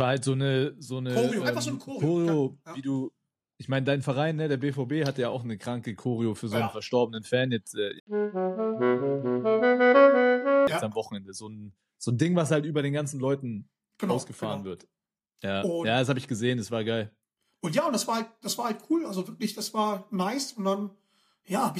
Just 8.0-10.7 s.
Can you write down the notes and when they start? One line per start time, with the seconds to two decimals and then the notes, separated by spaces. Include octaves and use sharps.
8.10 G#3
8.33 F#3
8.56 A3
8.78 B2
9.00 C#3
9.22 B2
9.44 A3
9.61 B3
9.78 B3
9.95 C#4
10.11 B3
10.44 C#4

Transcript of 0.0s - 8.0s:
war halt so eine so eine Choreo, einfach so ein Choreo, ja, ja. wie du ich meine, dein Verein, ne, der BVB hat ja auch eine kranke Choreo für so einen Ja. verstorbenen Fan jetzt, äh, jetzt